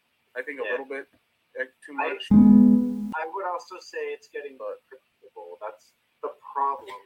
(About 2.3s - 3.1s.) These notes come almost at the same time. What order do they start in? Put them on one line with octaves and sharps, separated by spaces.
G#3 C4 B3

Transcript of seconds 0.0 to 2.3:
I think a Yeah. little bit eh, too much.